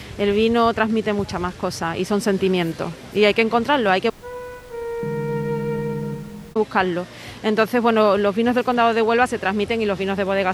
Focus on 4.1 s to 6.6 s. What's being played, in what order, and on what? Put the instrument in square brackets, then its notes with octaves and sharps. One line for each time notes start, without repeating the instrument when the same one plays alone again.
[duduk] B4
A#4
[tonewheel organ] D3 E3 G#3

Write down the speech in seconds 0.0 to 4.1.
el vino transmite muchas más cosas y son sentimientos y hay que encontrarlo, hay que